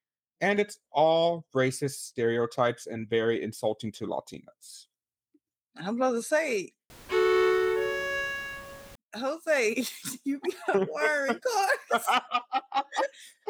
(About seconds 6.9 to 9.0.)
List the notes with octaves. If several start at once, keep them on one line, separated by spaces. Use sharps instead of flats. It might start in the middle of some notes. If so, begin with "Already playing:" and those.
F#4 A4
C#5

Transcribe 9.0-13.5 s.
Jose, you out wiring cars.